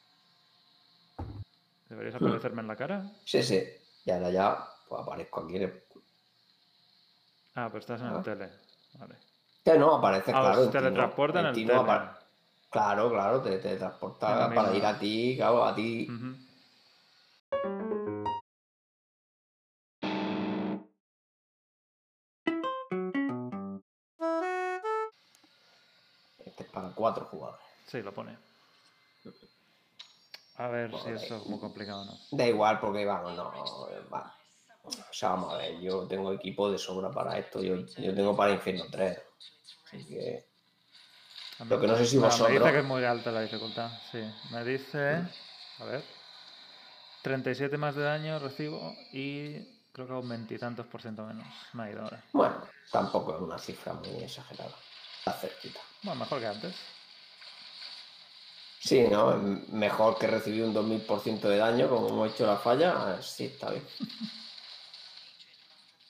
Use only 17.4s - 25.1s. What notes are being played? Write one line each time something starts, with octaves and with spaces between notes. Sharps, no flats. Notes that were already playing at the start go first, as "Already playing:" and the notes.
C#5
G3
A3
G#3
G#2
A#5
F#3 G3 A3 D#4 G4 A5
E4
C5
F#3
C#4
B2
G2
E4
F#4
A4